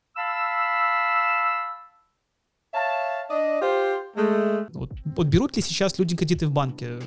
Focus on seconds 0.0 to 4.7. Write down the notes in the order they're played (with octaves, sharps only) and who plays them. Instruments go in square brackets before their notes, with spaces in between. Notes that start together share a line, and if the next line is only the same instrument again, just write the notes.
[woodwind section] F5 A5 B5 E6
[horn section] C#5 E5 F5 A5
D4 D5 D#5
F4 G4 C5
G#3 A3